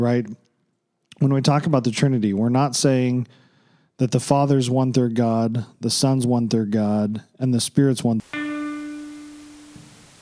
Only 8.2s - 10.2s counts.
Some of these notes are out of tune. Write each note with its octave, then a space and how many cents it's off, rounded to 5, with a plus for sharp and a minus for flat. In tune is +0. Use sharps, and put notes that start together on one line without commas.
D4 +20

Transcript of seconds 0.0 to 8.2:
Right? When we talk about the Trinity, we're not saying that the Father's one third God, the Son's one third God, and the Spirit's one